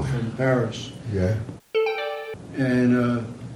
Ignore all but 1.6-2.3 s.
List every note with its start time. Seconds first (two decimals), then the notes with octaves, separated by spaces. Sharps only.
1.75 A4
1.86 G5
1.98 D5